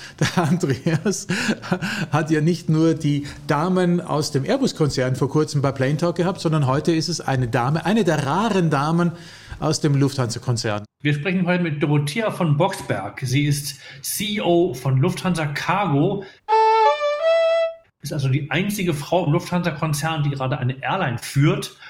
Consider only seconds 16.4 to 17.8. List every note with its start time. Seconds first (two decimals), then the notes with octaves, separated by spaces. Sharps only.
16.50 A4
16.86 D5
17.22 E5